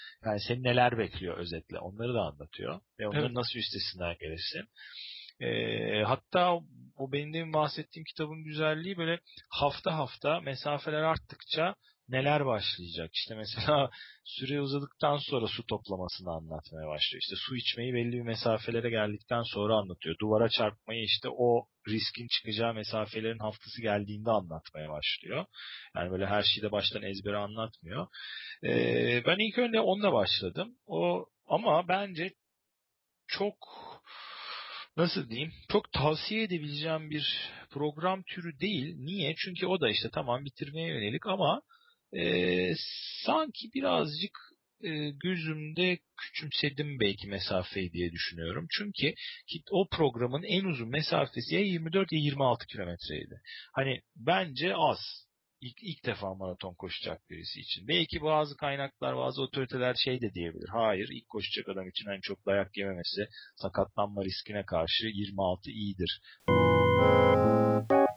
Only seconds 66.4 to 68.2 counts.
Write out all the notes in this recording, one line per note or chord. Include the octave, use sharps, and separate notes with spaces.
F#2 A#2 D#3 E3 B4 C6
G#3 C4
A2
C#4 G4 C#5 D#5 F#5 G#5